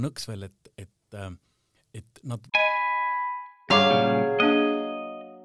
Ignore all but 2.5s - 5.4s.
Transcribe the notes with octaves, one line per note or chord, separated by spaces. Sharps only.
D#5 G#5 B5
G2 F#3 G#4 F5 A#5 C6 D6
A#2 C#3 G3
A#3 D4 D#5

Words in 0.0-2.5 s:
nõks veel, et, et äh, et nad